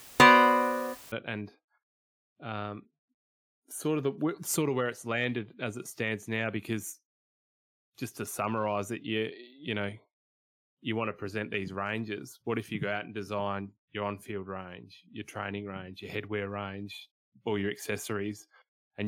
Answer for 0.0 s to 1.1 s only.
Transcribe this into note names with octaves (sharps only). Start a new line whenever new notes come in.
B3 F#4 C5 D5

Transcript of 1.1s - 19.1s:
it, and um, sort of the sort of where it's landed as it stands now. Because just to summarize it, you you know you want to present these ranges. What if you go out and design your on-field range, your training range, your headwear range, all your accessories, and